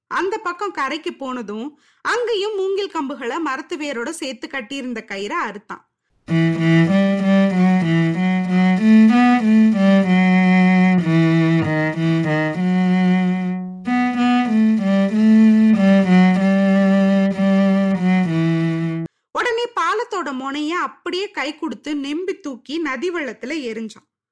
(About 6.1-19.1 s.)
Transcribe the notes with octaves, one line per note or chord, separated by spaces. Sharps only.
E3
E3
G3
G3
F#3
E3
F#3
F#3
A3
B3
A3
G3
F#3
E3
D#3
E3
D#3
F#3
B3
B3
A3
G3
A3
G3
F#3
G3
G3
F#3
E3